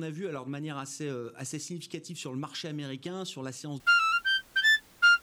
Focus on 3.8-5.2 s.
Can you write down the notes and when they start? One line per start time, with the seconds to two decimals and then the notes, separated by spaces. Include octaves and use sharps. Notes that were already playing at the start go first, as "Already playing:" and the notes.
3.86 F6
3.99 E6
4.12 F6
4.25 G6
4.55 G6
4.62 A6
5.02 F6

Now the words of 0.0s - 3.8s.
a vues alors de manière assez, assez significative sur le marché américain, sur la séance